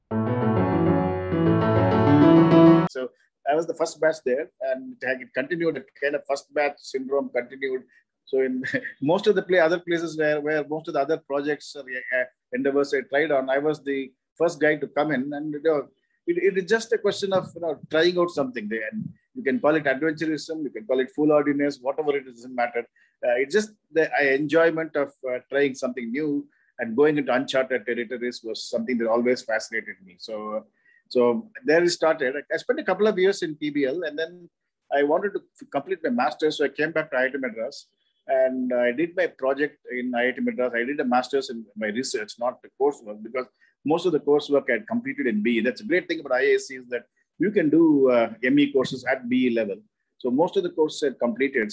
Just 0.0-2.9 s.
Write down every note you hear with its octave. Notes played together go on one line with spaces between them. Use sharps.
A2 A3
B2 B3
A2 A3
F#2 F#3
E3
F#2 F#3
E3
A2 A3
A2 A3
F#2 F#3
A2 A3
D3 D4
E3 E4
F#3 F#4
E3 E4
F#3 F#4